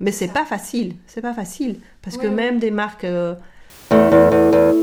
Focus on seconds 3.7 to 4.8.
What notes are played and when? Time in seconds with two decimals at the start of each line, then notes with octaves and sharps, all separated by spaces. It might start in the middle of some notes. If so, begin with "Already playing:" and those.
3.91 E2 A3
4.12 E2
4.32 E2
4.53 E2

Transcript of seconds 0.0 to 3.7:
Mais c'est pas facile. C'est pas facile. Parce que même des marques euh,